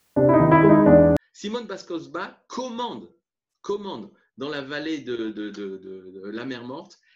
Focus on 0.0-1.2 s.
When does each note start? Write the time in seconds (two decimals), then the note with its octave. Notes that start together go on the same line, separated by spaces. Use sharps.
0.16 C3 D4
0.29 E4
0.34 D#4
0.40 D#3
0.51 E4
0.63 G#3
0.69 D#4
0.86 E2 D4